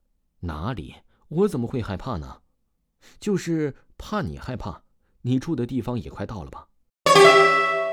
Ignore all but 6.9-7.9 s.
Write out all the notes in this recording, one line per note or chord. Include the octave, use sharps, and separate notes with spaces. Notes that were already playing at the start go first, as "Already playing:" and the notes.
C#5
G4
E5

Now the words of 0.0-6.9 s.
哪里？我怎么会害怕呢？就是怕你害怕。你住的地方也快到了吧？